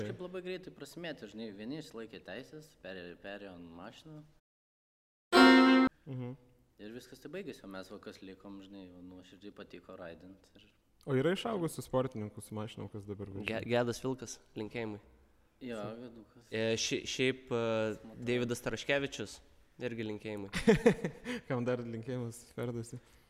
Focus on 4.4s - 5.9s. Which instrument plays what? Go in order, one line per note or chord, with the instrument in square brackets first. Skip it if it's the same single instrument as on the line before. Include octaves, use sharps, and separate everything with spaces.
[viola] C4 [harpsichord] F4 F#4 A#4